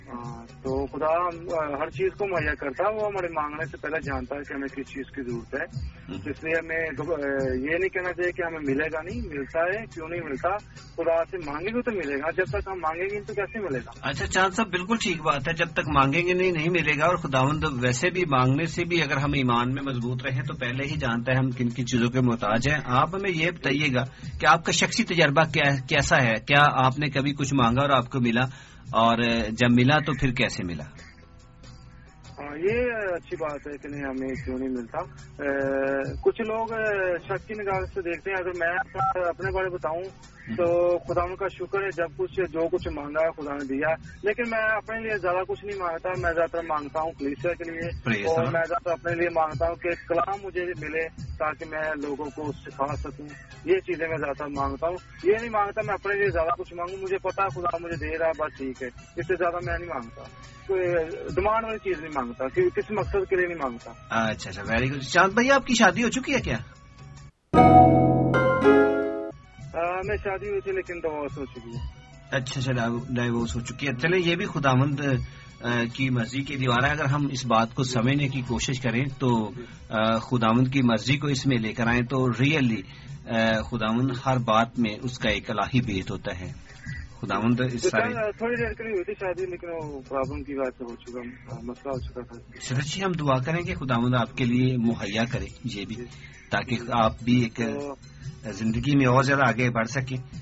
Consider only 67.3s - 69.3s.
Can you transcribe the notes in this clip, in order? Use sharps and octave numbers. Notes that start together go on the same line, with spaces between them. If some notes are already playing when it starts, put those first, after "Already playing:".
F1 B3 D#4 E4 F#5
C5 F6
C#4 E4 G#4